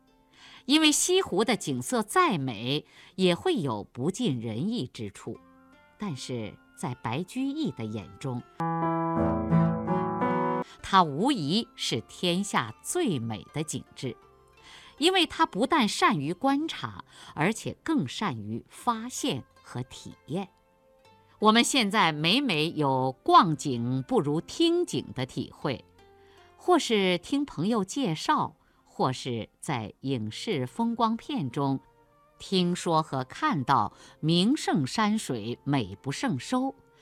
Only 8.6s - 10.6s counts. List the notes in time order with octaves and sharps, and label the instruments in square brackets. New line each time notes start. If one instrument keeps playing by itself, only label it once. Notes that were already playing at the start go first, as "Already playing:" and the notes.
Already playing: [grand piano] E3
E4
[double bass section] E2 [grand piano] A2
[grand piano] A2 [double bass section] E3
[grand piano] E3 [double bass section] F#3
[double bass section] F#3 [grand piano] B3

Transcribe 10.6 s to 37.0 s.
它无疑是天下最美的景致，因为他不但善于观察，而且更善于发现和体验。我们现在每每有逛景不如听景的体会，或是听朋友介绍，或是在影视风光片中听说和看到名胜山水美不胜收，